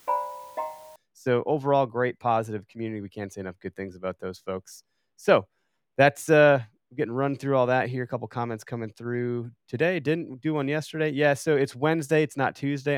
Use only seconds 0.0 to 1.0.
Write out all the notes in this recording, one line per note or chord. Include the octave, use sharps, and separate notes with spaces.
C5 D5 F#5 G#5 A#5 B5
D#5 F#5 G5 A#5 C6